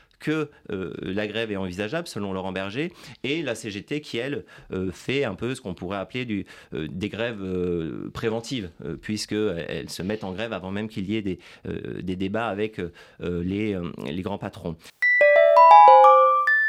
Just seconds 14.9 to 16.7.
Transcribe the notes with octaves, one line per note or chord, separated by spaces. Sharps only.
B6
D5
E5
B5
G#5
C5
D6
A6